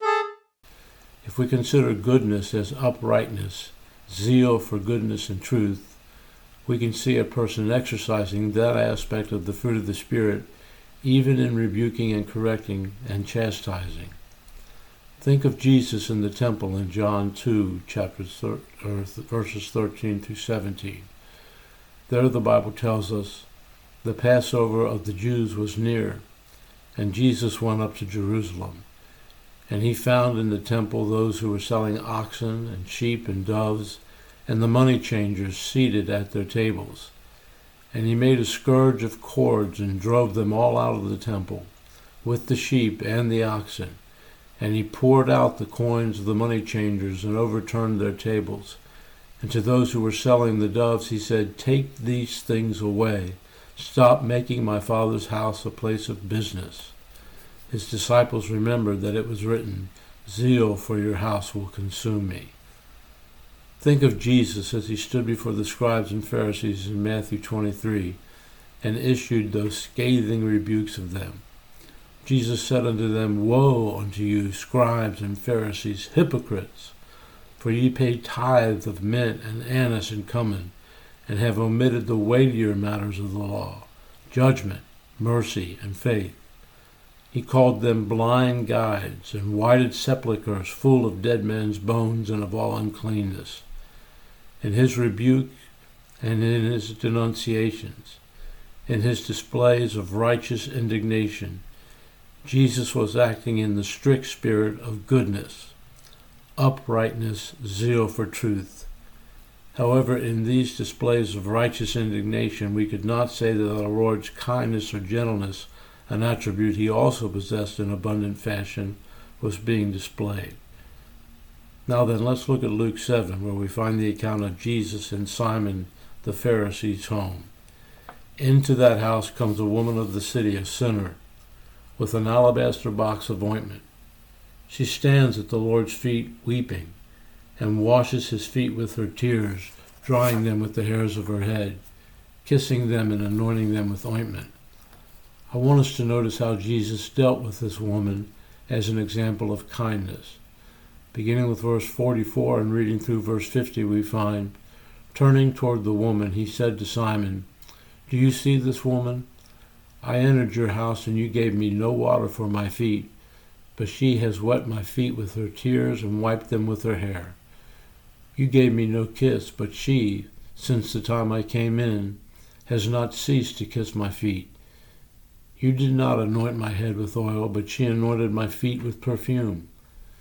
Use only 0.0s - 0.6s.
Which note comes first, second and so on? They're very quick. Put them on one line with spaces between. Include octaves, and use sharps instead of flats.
A4 G#4 A5